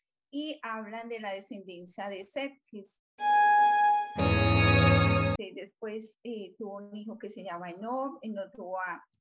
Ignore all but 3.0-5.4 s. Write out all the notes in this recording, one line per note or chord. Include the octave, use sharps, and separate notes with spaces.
G#5
E2 G#2 E3 C#4 C#5 D#6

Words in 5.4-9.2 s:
después eh, tuvo un hijo que se llama Enoch, Enoch tuvo a,